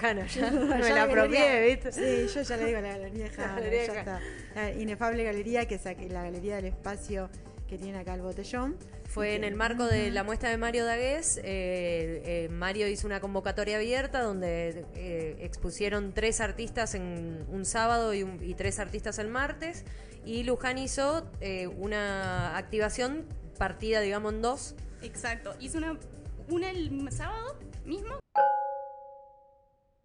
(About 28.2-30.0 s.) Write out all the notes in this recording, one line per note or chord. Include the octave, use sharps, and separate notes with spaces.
C5 C#5 G#5